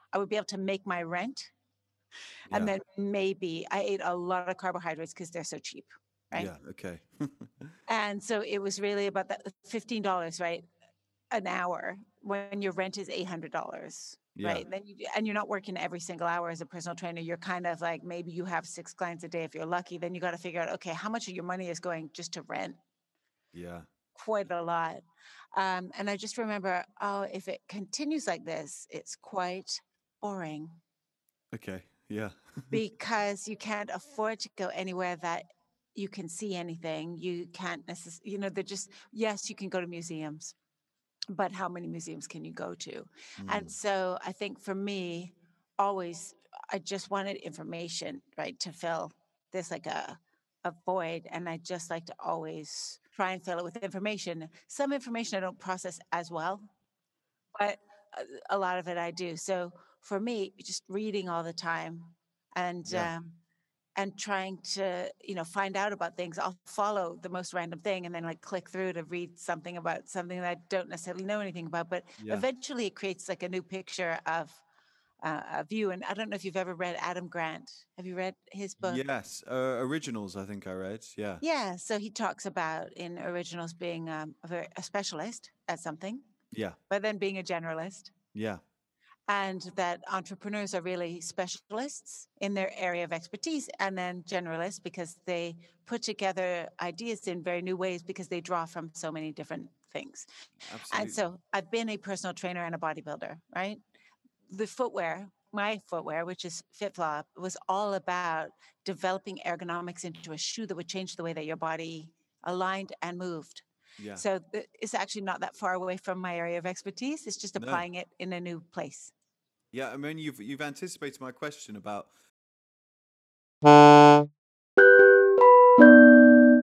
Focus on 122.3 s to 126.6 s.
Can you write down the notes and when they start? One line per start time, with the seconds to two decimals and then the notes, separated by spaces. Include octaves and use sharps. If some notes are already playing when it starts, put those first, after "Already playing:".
123.65 D3
124.77 G4 B4 F#6 G6
124.99 G4
125.38 B4 B5
125.78 B3 D#4 D5 G6